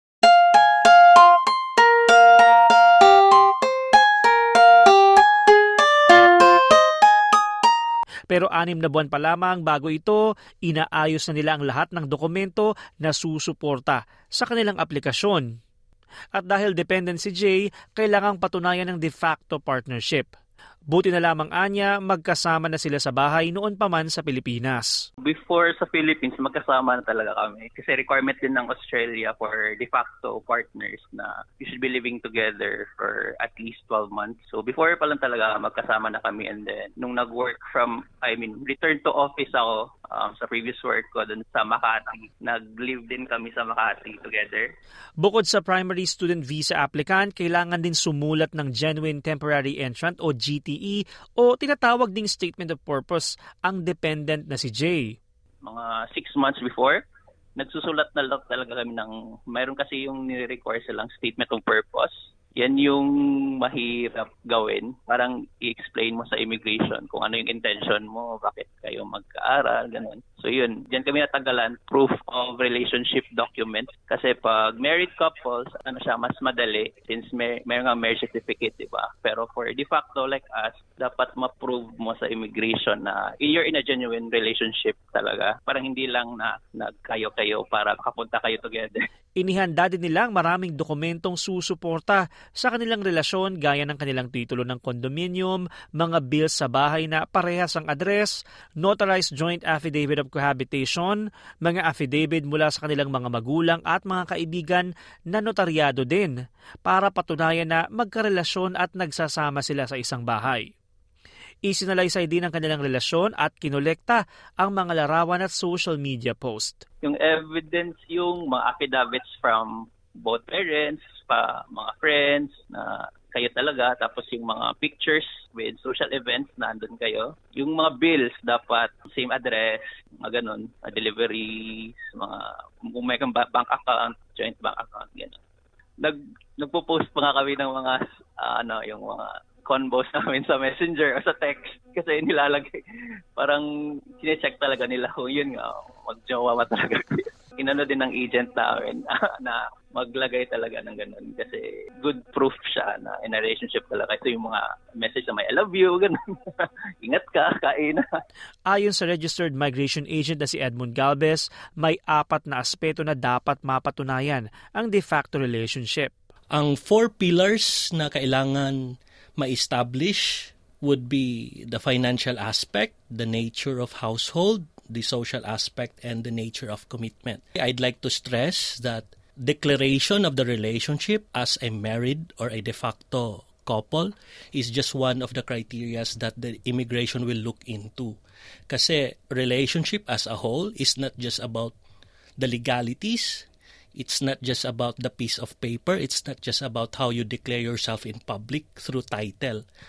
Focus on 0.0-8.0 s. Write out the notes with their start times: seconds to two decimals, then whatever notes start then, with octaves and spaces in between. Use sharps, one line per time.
0.23 F5
0.54 G#5
0.85 F5
1.16 C6
1.47 C6
1.78 A#4
2.09 F5
2.39 A#5
2.70 F5
3.01 G4
3.31 C6
3.62 C5
3.93 G#5
4.24 A#4
4.55 F5
4.86 G4
5.17 G#5
5.47 G#4
5.78 D5
6.09 F4
6.40 C5
6.71 D#5
7.02 G#5
7.33 D#6
7.63 A#5